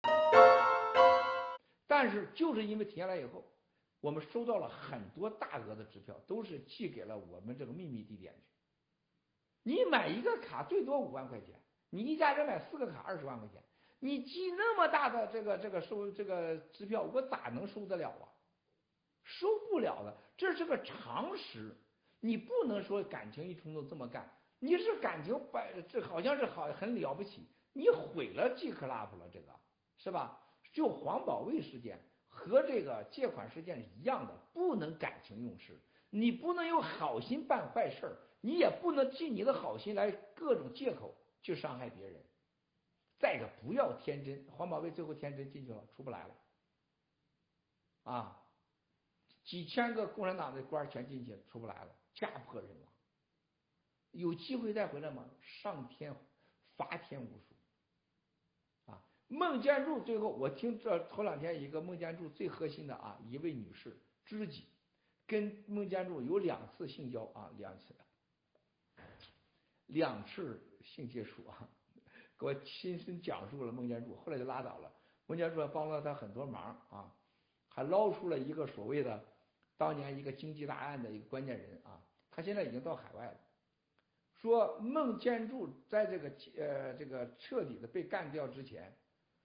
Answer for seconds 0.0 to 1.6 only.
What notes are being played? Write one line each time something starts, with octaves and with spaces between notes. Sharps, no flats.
D#5 A#5
A4 C5 F5 A#5 C#6 E6
C5 F5 B5 C#6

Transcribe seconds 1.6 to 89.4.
但是就是因为停下来以后，我们收到了很多大额的支票，都是寄给了我们这个秘密地点去。你买一个卡最多五万块钱，你一家人买四个卡二十万块钱，你寄那么大的这个这个收这个支票，我咋能收得了啊？收不了的，这是个常识。你不能说感情一冲动这么干，你是感情百这好像是好很了不起，你毁了 G Club 了，这个 是吧？就黄保卫事件和这个借款事件是一样的，不能感情用事，你不能用好心办坏事，你也不能替你的好心来各种借口去伤害别人。再一个，不要天真，黄保卫最后天真进去了，出不来了，啊。几千个共产党的官全进去，出不来了，家破人亡。有机会再回来吗？上天罚天无数。啊，孟建柱最后，我听这头两天一个孟建柱最核心的啊一位女士知己，跟孟建柱有两次性交啊，两次，两次性接触啊，给我亲身讲述了孟建柱，后来就拉倒了。孟建柱帮了他很多忙啊，还捞出了一个所谓的。当年一个经济大案的一个关键人啊，他现在已经到海外了。说孟建柱在这个呃这个彻底的被干掉之前，